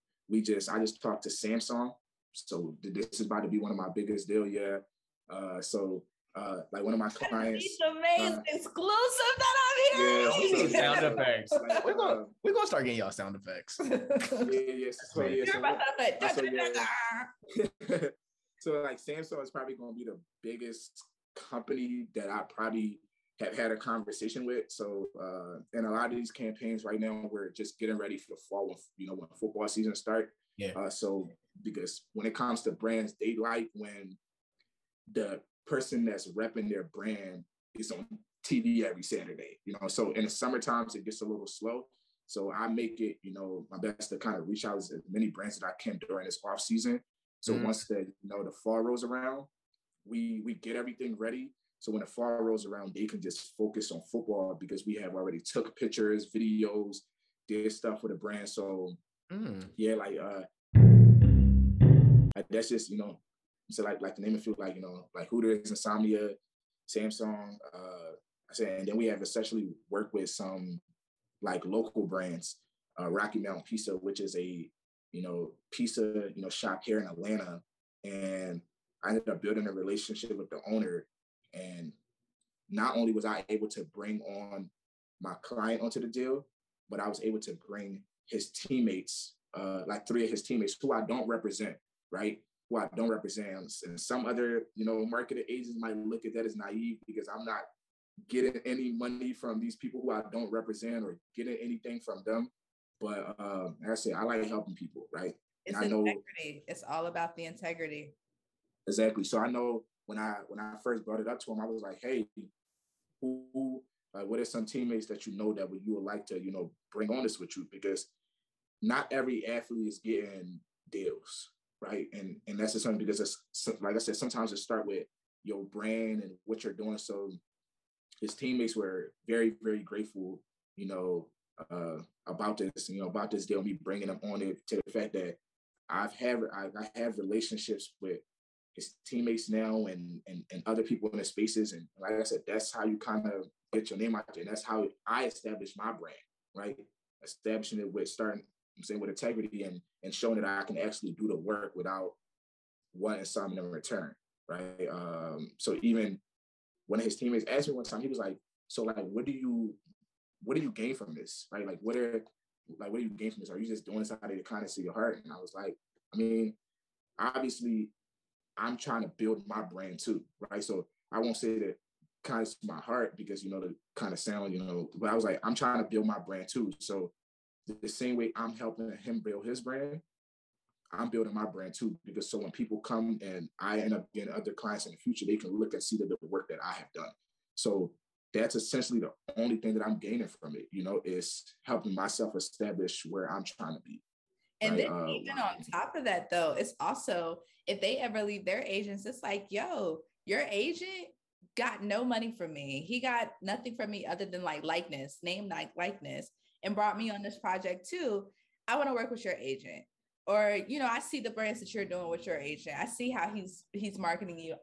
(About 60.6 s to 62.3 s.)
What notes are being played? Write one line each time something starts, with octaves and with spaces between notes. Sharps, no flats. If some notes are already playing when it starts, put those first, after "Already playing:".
G2 A#2 D3 F#3
C2 G2
A1 B2 D3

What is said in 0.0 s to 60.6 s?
we just I just talked to Samsung. So this is about to be one of my biggest deal. Yeah. Uh, so uh, like one of my clients. It's amazing uh, exclusive that I'm hearing. Yeah, sound effects. Like, we're gonna we're gonna start getting y'all sound effects. yeah, yeah. So, yeah, so, so, yeah. so like Samsung is probably gonna be the biggest company that I probably have had a conversation with. So, uh, in a lot of these campaigns right now, we're just getting ready for the fall when you know when football season start. Yeah. Uh, so because when it comes to brands, they like when the person that's repping their brand is on TV every Saturday. You know, so in the summer times it gets a little slow. So I make it, you know, my best to kind of reach out as many brands that I can during this off season. So mm once the you know the fall rolls around, we we get everything ready so when the fall rolls around, they can just focus on football because we have already took pictures, videos, did stuff with the brand. So mm. yeah, like uh